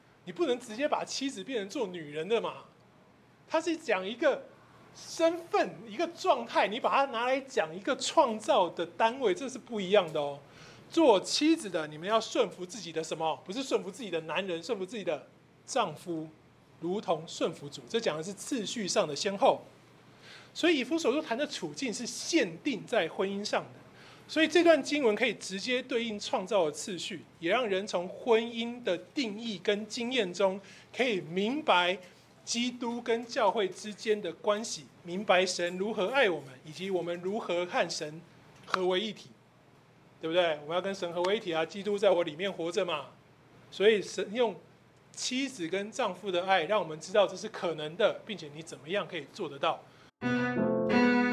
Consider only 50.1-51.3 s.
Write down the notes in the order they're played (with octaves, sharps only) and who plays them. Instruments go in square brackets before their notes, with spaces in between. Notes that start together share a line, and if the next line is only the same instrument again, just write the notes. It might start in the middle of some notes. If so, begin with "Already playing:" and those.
[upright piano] C3 [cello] B3
[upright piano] F3 A3 C4 F4
[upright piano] G#3 [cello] B3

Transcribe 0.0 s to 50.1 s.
你不能直接把妻子变成做女人的嘛？他是讲一个身份、一个状态，你把它拿来讲一个创造的单位，这是不一样的哦。做妻子的，你们要顺服自己的什么？不是顺服自己的男人，顺服自己的丈夫，如同顺服主。这讲的是次序上的先后。所以以弗所书谈的处境是限定在婚姻上的。所以这段经文可以直接对应创造的次序，也让人从婚姻的定义跟经验中，可以明白基督跟教会之间的关系，明白神如何爱我们，以及我们如何和神合为一体。对不对？我们要跟神合为一体啊！基督在我里面活着嘛，所以神用妻子跟丈夫的爱，让我们知道这是可能的，并且你怎么样可以做得到？